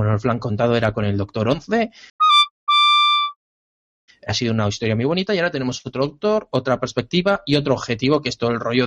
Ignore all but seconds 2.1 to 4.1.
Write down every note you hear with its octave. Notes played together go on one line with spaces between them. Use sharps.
D#6
D6
D6